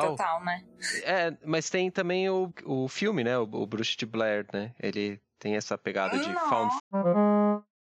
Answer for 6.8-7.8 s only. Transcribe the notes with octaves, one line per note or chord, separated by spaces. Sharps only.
G3
F3
G#3